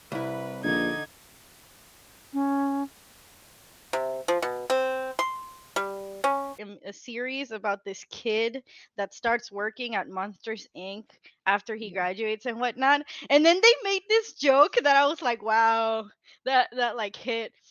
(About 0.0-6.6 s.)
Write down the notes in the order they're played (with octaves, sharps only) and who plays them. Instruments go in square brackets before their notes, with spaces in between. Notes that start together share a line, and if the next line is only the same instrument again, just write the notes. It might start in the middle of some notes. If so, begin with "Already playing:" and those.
[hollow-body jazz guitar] C2 E4 [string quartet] B4
[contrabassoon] A#1 [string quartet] D3 D#4 G#6
[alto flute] C#4
[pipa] C3
F3
B2
C4
C6
G3
C#4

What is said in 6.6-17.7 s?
um, a series about this kid that starts working at Monsters Inc. after he Yeah. graduates and whatnot, and then they made this joke that I was like, wow, that that like hit